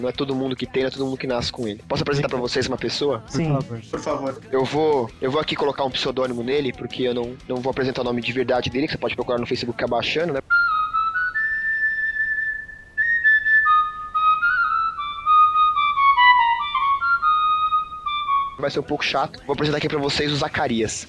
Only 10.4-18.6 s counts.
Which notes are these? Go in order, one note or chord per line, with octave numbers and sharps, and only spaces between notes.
F6
E6
D#6
E6
F#6
A6
A6
A#6
A6
A6
D#6
D#6
F6
F#6
F6
D#6
E6
D6
D#6
D#6
D6
C#6
B5
A#5
D6
C6
C#6
F6
D#6
D6
C#6